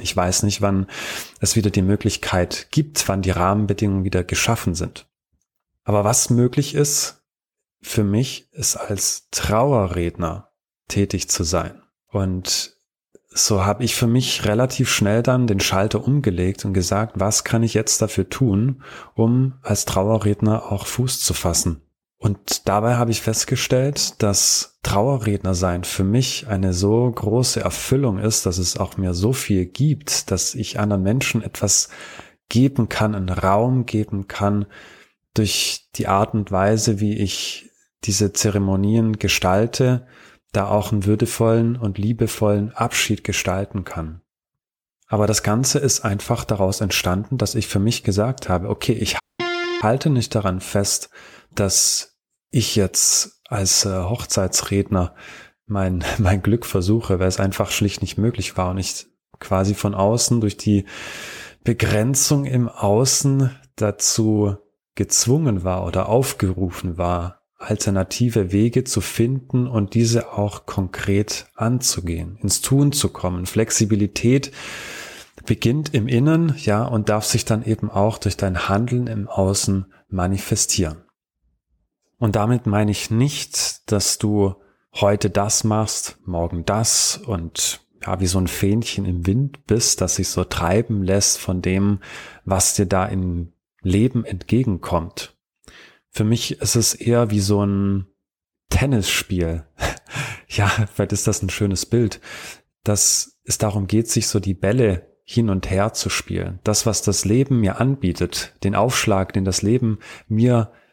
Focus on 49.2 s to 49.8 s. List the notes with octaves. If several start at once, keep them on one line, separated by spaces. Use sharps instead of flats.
F4